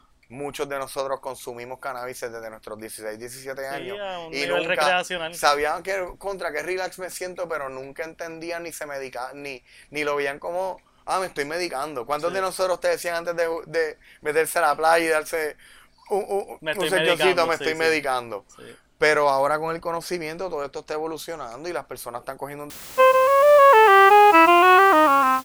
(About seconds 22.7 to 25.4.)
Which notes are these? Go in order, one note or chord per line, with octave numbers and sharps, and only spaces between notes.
C5
C5
C#5
D5
C#5
A4
G4
G#4
E4
F4
F#4
G4
D#4
C#4
C4